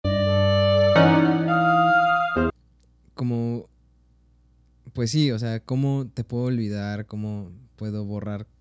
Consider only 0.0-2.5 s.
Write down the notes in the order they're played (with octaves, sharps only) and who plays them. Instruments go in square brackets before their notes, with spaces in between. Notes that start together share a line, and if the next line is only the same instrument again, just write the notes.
[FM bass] G2 [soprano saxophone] D5 [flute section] D#5
[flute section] A4
[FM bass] E3 [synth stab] C#4 D#4 F#5
[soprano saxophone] F5 [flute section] D#6 F6
[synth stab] E2 [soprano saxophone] C5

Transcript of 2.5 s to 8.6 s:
como, pues sí, o sea, ¿cómo te puedo olvidar? ¿Cómo puedo borrar